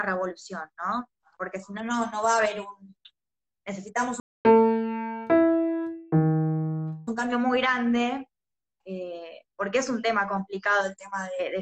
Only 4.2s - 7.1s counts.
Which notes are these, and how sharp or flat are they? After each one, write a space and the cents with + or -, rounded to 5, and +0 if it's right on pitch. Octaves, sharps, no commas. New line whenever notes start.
A3 +40
E4 +0
D#3 +20